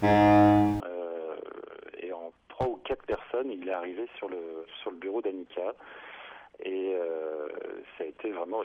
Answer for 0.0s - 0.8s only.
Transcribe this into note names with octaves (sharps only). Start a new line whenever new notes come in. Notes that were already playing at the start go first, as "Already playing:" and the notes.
G#2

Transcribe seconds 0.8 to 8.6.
Euh, et en trois ou quatre personnes, il est arrivé sur le, sur le bureau d'Annika. Et euh, ça a été vraiment...